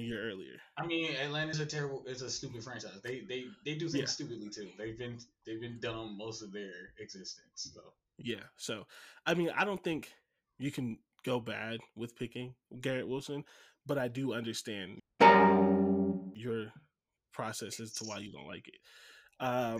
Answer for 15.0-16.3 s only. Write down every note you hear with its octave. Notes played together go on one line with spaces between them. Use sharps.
F#2 G3 A#4 G#5 A#5